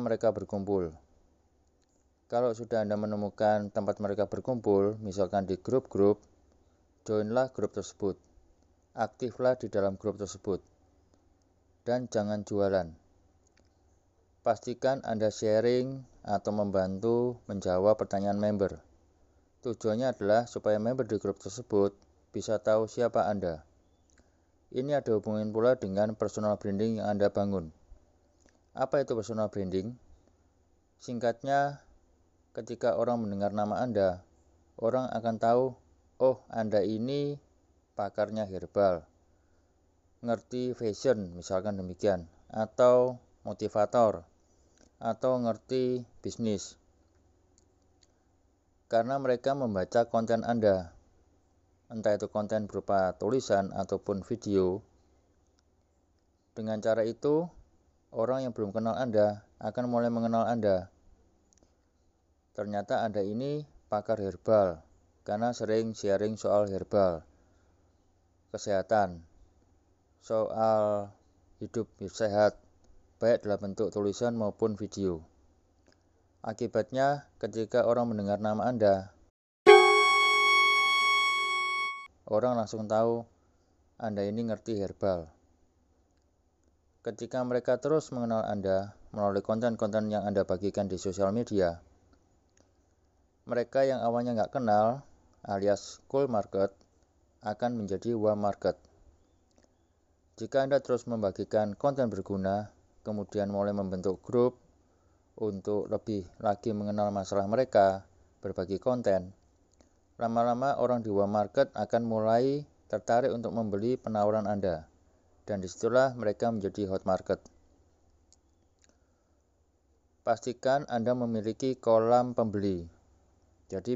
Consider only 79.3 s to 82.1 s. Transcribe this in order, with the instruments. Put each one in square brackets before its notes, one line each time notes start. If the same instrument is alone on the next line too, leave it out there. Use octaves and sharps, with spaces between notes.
[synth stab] F#4 G#4 G5 [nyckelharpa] C#6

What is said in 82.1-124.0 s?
orang langsung tahu anda ini ngerti herbal. Ketika mereka terus mengenal Anda melalui konten-konten yang Anda bagikan di sosial media, mereka yang awalnya nggak kenal alias cool market akan menjadi warm market. Jika Anda terus membagikan konten berguna, kemudian mulai membentuk grup untuk lebih lagi mengenal masalah mereka, berbagi konten, lama-lama orang di warm market akan mulai tertarik untuk membeli penawaran Anda dan di situlah mereka menjadi hot market. Pastikan Anda memiliki kolam pembeli. Jadi